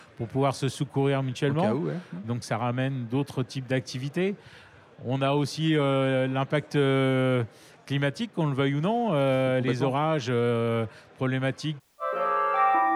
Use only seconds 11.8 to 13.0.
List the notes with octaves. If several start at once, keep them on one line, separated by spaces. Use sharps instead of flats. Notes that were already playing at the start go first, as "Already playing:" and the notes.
C5 D5 E5
F3 A#3 G#4 C#5 E6
G5 D6 A#6
E4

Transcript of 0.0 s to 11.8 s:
pour pouvoir se secourir mutuellement. Donc ça ramène d'autres types d'activités. On a aussi euh, l'impact climatique, qu'on le veuille ou non, les orages, problématiques